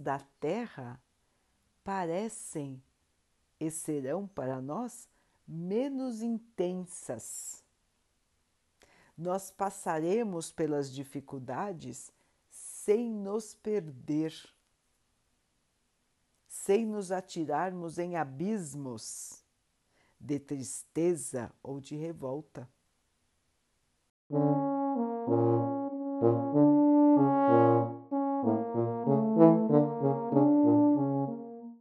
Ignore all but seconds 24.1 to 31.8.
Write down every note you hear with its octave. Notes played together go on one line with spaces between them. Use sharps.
D3 C#4
A#3
A#2 C#4
C#4
A#2
D3 D4
C#3 C#4
A#2
C#4
A2 A#3
A#2
C#3 A3
E3
D3 A#3
C#3
C#3 D4
A#2
C#3 C#4
A#3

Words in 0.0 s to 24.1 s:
da terra parecem e serão para nós menos intensas nós passaremos pelas dificuldades sem nos perder, sem nos atirarmos em abismos de tristeza ou de revolta.